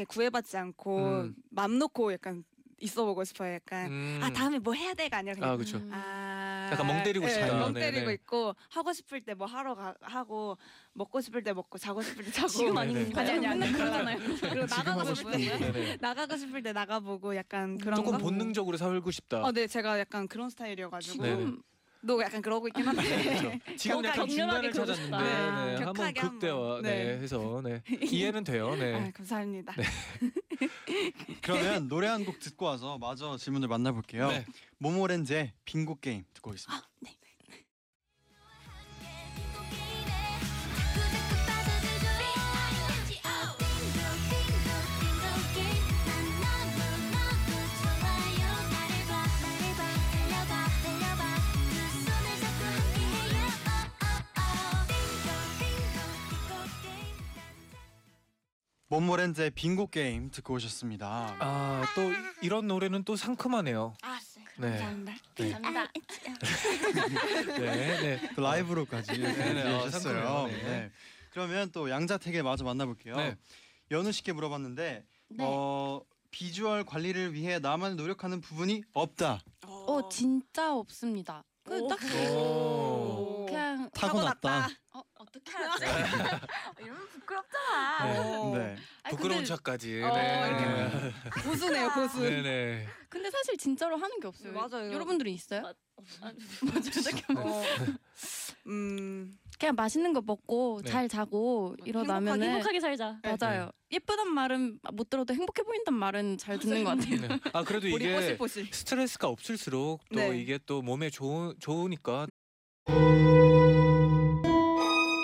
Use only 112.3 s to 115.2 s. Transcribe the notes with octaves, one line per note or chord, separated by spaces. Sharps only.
D2 D#3 B4
E4
D#6